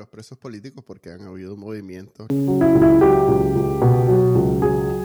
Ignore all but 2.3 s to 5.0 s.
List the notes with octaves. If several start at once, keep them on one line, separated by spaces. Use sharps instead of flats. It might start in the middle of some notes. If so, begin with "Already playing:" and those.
Already playing: C#3
F#3
E4
C#2
E4
F#3 G4
C#2
C#2
B2
F#3
C#2
F#3 G#4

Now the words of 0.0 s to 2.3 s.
los presos políticos porque han habido movimientos